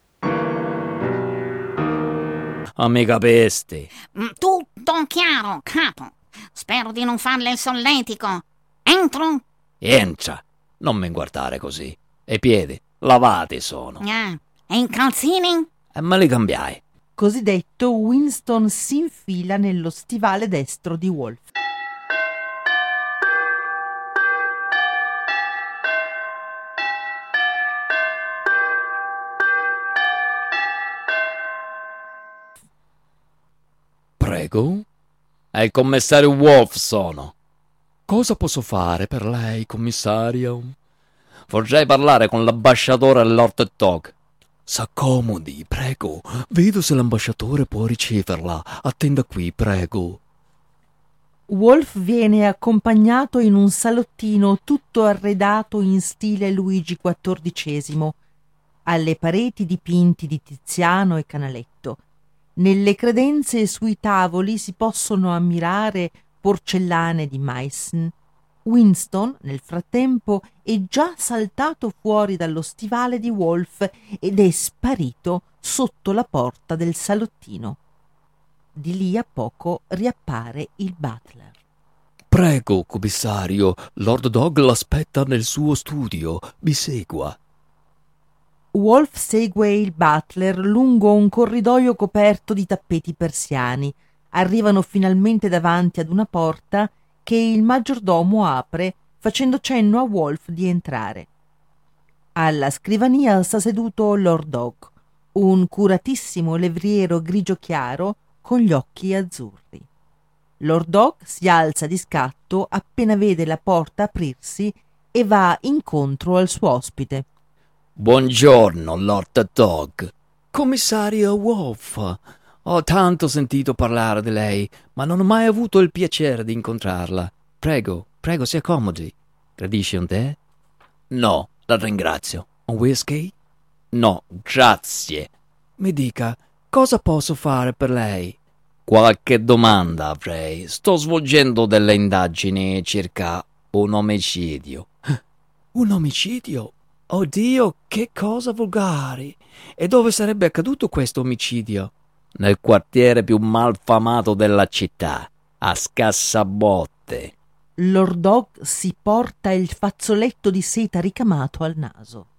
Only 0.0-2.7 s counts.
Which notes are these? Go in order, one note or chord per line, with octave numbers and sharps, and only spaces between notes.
G1 G2 E3 A#3 C#6
B1 B2 G3
E1 D#2 D#3 A#3 D#6